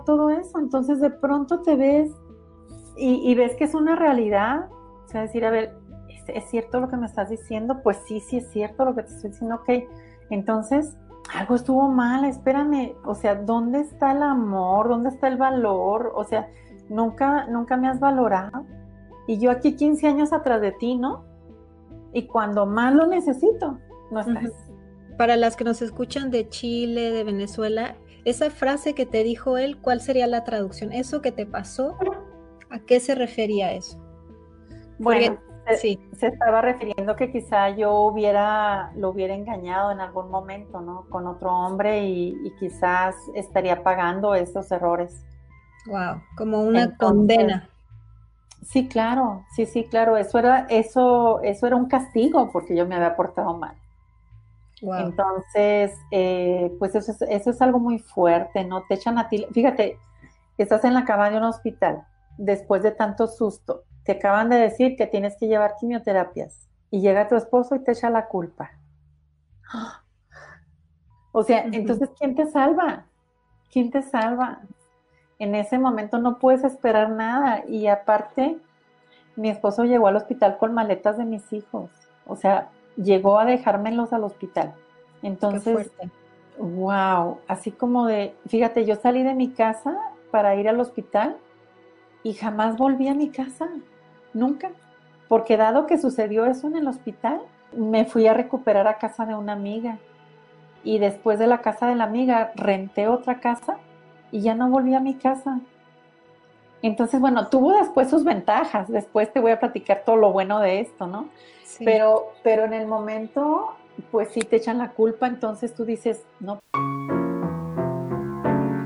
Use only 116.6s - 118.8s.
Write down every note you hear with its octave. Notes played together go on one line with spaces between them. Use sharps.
C#3 C#6
F3 A#3 C#4 E4
E2
C3 F3
C#2
C#3 F#3 A3 D4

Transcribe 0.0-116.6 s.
todo eso? Entonces, de pronto te ves y, ves que es una realidad. O sea, decir, a ver, ¿es, cierto lo que me estás diciendo? Pues sí, sí es cierto lo que te estoy diciendo. Ok, entonces, algo estuvo mal, espérame. O sea, ¿dónde está el amor? ¿Dónde está el valor? O sea, nunca, nunca me has valorado. Y yo aquí 15 años atrás de ti, ¿no? Y cuando más lo necesito, no estás. Para las que nos escuchan de Chile, de Venezuela, esa frase que te dijo él, ¿cuál sería la traducción? ¿Eso que te pasó? ¿A qué se refería eso? Bueno, sí. se estaba refiriendo que quizá yo hubiera, lo hubiera engañado en algún momento, ¿no? Con otro hombre y, quizás estaría pagando esos errores. Wow, como una condena. Sí, claro, sí, sí, claro. Eso era, eso, eso era un castigo porque yo me había portado mal. Entonces, eh, pues eso es, eso es algo muy fuerte, ¿no? Te echan a ti, fíjate, estás en la cama de un hospital después de tanto susto, te acaban de decir que tienes que llevar quimioterapias y llega tu esposo y te echa la culpa. O sea, entonces, ¿quién te salva? ¿Quién te salva? En ese momento no puedes esperar nada y aparte, mi esposo llegó al hospital con maletas de mis hijos. O sea, llegó a dejármelos al hospital. Entonces, wow, así como de, fíjate, yo salí de mi casa para ir al hospital y jamás volví a mi casa, nunca, porque dado que sucedió eso en el hospital, me fui a recuperar a casa de una amiga y después de la casa de la amiga renté otra casa y ya no volví a mi casa. Entonces, bueno, tuvo después sus ventajas, después te voy a platicar todo lo bueno de esto, ¿no? Pero, pero en el momento, pues sí te echan la culpa, entonces tú dices, no,